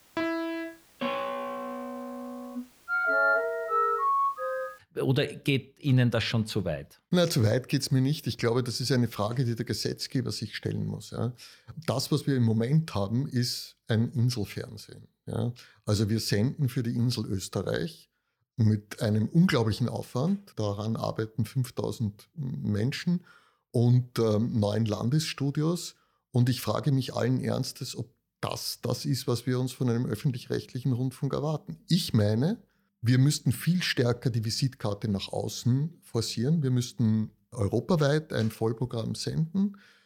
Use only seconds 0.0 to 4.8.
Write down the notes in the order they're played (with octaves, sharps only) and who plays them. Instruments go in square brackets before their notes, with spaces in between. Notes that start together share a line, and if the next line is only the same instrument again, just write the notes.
[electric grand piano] E4
[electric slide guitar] B3 C#5
[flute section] F#5 F6
C#4 A4 E5 F6
A#4 E5
G#4 A#4 E6
C#6
C5 D#6 G#6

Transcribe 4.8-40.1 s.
Oder geht Ihnen das schon zu weit? Na, zu weit geht es mir nicht. Ich glaube, das ist eine Frage, die der Gesetzgeber sich stellen muss. Ja. Das, was wir im Moment haben, ist ein Inselfernsehen. Ja. Also wir senden für die Insel Österreich mit einem unglaublichen Aufwand. Daran arbeiten 5000 Menschen und ähm, neun Landesstudios. Und ich frage mich allen Ernstes, ob das das ist, was wir uns von einem öffentlich-rechtlichen Rundfunk erwarten. Ich meine, wir müssten viel stärker die Visitkarte nach außen forcieren. Wir müssten europaweit ein Vollprogramm senden,